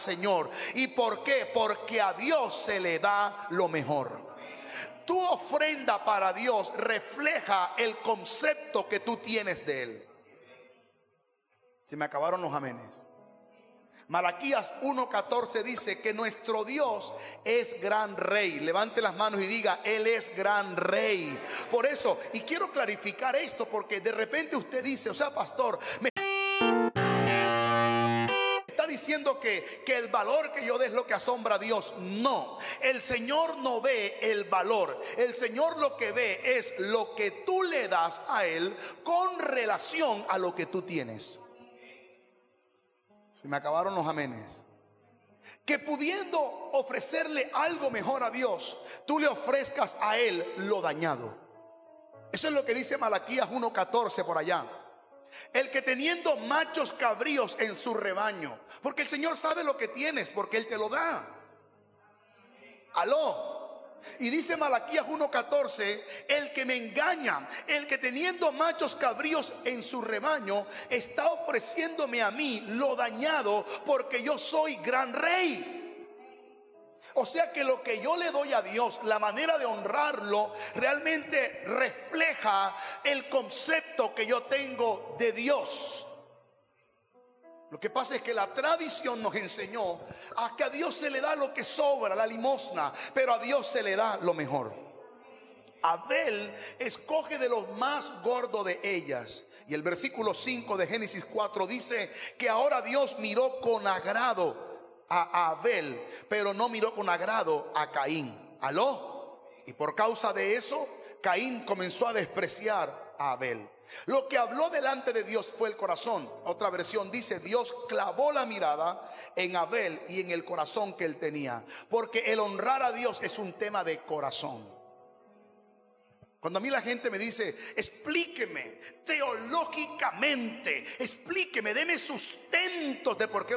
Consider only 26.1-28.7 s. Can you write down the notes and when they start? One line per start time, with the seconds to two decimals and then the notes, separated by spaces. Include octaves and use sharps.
26.17 G4
26.61 A#3 F4 A4
26.96 B1 G4
27.26 A#2
27.66 D5
28.28 G4 B4